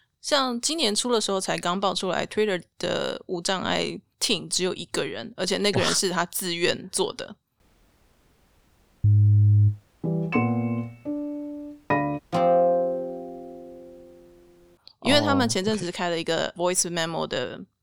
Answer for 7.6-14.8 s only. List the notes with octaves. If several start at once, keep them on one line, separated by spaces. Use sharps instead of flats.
G#2
E3 G3
A#2 B3 F#5 C6 C#7 E7
D4
D2 D5 F5 B5 A#6 D#7
F3 C4 G4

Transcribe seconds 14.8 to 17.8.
因为他们前阵子开了一个 voice memo 的